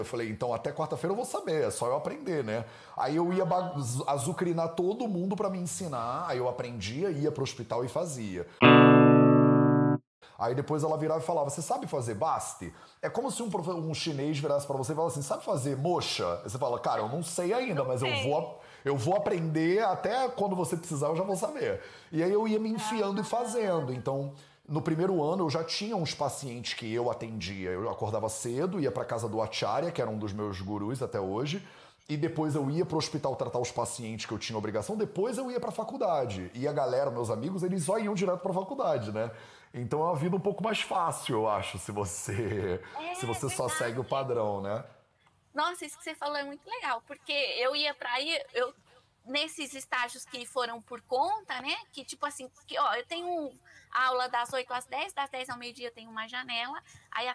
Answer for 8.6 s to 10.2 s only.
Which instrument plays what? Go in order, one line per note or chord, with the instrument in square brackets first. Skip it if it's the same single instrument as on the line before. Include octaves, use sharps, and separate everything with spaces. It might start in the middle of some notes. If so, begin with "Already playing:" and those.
[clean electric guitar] B2 D3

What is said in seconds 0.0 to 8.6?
Eu falei, então até quarta-feira eu vou saber, é só eu aprender, né? Aí eu ia azucrinar todo mundo para me ensinar, aí eu aprendia, ia pro hospital e fazia.